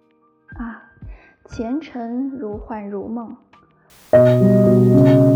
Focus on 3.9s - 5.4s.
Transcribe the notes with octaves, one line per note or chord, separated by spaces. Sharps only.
B2 D#5
G3
B2
C#3